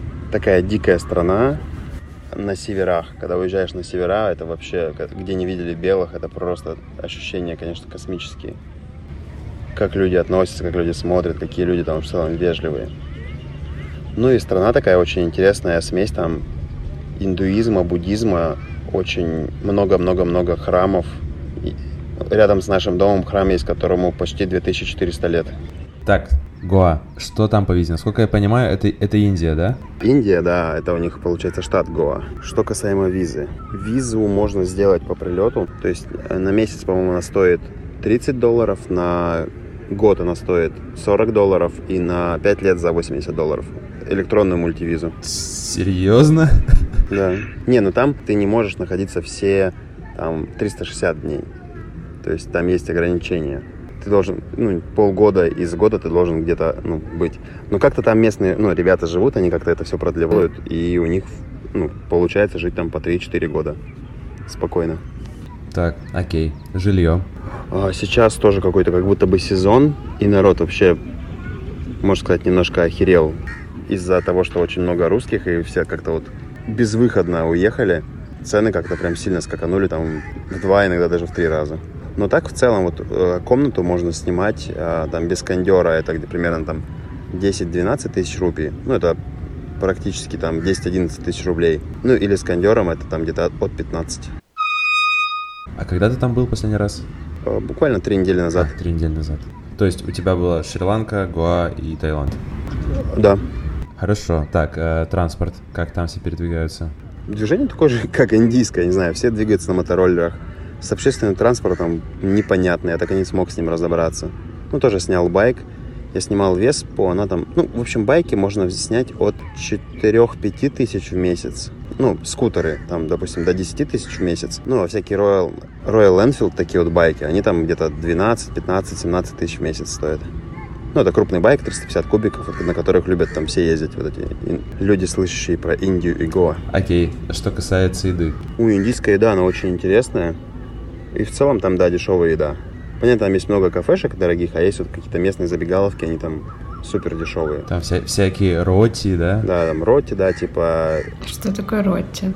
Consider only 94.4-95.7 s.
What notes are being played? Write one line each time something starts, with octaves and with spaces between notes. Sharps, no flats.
D#6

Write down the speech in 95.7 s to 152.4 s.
А когда ты там был последний раз? Э, буквально три недели назад. А, три недели назад. То есть у тебя была Шри-Ланка, Гоа и Таиланд? Да. Хорошо. Так, э, транспорт. Как там все передвигаются? Движение такое же, как индийское, не знаю, все двигаются на мотороллерах. С общественным транспортом непонятно, я так и не смог с ним разобраться. Ну, тоже снял байк. Я снимал вес по, она там... Ну, в общем, байки можно снять от 4-5 тысяч в месяц. Ну, скутеры, там, допустим, до 10 тысяч в месяц. Ну, а всякие Royal, Royal Enfield, такие вот байки, они там где-то 12, 15, 17 тысяч в месяц стоят. Ну, это крупный байк, 350 кубиков, на которых любят там все ездить, вот эти люди, слышащие про Индию и Гоа. Окей, что касается еды. У, индийская еда, она очень интересная. И в целом там, да, дешевая еда. Понятно, там есть много кафешек дорогих, а есть вот какие-то местные забегаловки, они там супер дешевые. Там вся, всякие роти, да? Да, там роти, да, типа... Что такое роти?